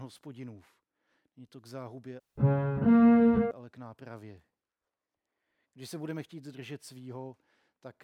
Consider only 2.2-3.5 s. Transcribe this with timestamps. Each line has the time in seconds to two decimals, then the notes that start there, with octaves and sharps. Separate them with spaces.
2.40 C#3
2.84 A#3